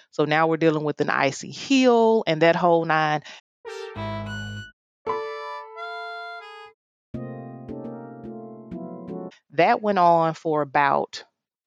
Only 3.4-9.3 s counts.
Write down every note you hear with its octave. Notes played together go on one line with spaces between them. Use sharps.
G4 A4 A#4
G#1 G#2 E4
F#6
A4 D5 B5
F5
G#4
C3 A3 A#3 C4 F4 D#5
A#3 C#4 D#4 G4 A4
A#3 A#4
A3 F4
F3 F#3 B3 E4 F4
F3 G#3 C#4 F#4 A4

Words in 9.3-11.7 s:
That went on for about